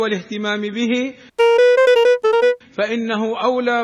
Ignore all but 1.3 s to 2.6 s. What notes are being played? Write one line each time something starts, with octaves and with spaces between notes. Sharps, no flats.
A#4
B4
C5
B4
A#4
B4
A4
A#4
B4